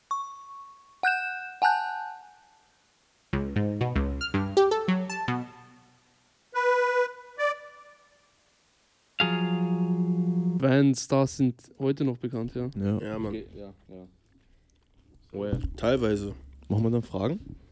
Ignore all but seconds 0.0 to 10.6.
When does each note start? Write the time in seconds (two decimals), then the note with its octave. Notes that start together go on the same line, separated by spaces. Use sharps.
0.11 C#6
1.03 F#5 F#6 G6 E7
1.62 F#5 G#5 A5 F#6 G6
3.33 C#2
3.56 G#2
3.81 B2
3.95 C#2
4.21 F6
4.34 G2
4.57 G4
4.71 A4
4.88 F#3
5.10 A5
5.28 B2
6.54 B4
7.38 D5
9.20 F3 F#3 G#4 F5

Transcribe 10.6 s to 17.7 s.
Vans-Stars sind heute noch bekannt, ja. Ja. Ja, Mann. ja, ja. Teilweise. Machen wir dann Fragen?